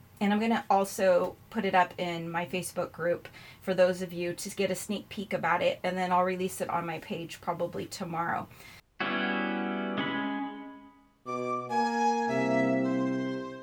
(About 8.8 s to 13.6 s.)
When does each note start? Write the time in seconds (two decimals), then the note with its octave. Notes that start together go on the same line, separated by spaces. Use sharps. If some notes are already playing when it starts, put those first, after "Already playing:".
9.00 G3 B3 C#4 E4 F#4
9.98 G#3 C#4 B5
11.26 B2 D6
11.69 A#3 G#5
12.28 C2 C3 E5
12.83 C5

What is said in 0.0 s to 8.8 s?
And I'm going to also put it up in my Facebook group for those of you to get a sneak peek about it. And then I'll release it on my page probably tomorrow.